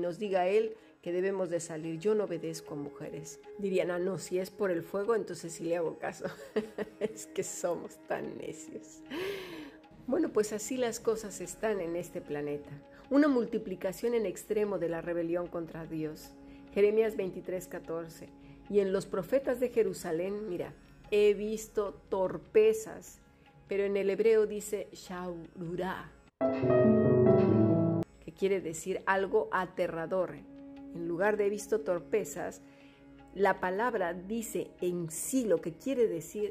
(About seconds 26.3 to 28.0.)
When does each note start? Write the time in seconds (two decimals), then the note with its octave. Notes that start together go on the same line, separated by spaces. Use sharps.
26.41 C4 E5
26.62 B2
26.70 D#5
26.84 A3
27.04 B2
27.26 G3 E5
27.48 A2
27.69 E3